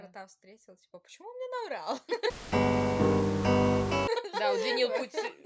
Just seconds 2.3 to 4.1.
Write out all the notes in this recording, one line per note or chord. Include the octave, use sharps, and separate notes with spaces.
G1 G#3 B3
G2 D#3
G1 B3 D#4
C#4 E4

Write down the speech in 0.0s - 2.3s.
крота встретил, типа, почему он мне наврал?